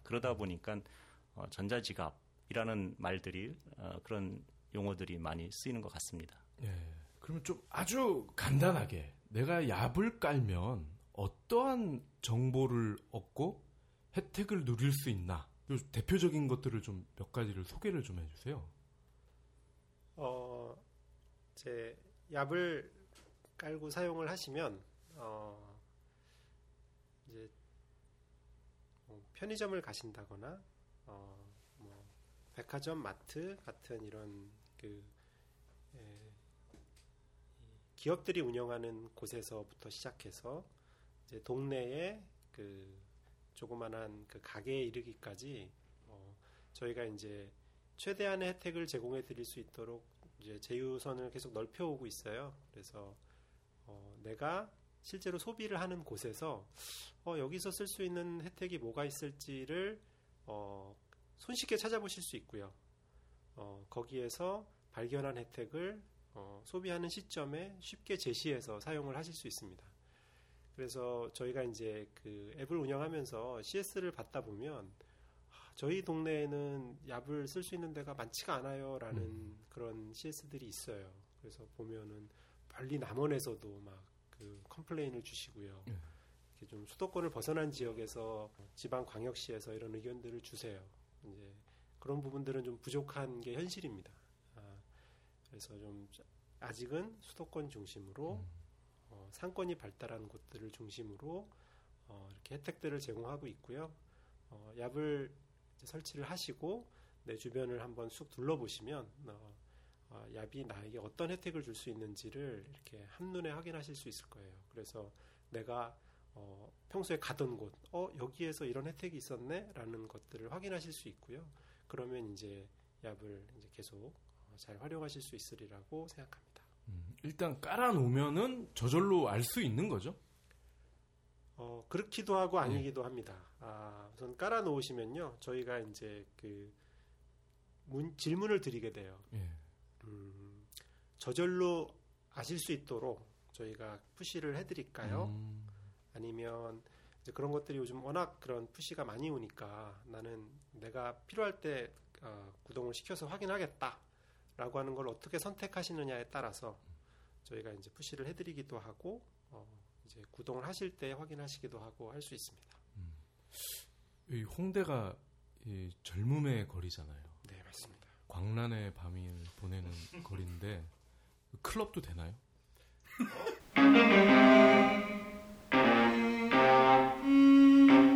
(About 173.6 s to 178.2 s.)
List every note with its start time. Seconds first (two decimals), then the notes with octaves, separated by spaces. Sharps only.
173.77 C#3 G#3
173.95 A#3
174.12 G3
174.29 C3
175.73 C3
175.83 A#2 A#3
176.53 C3
177.21 C#4
177.90 C3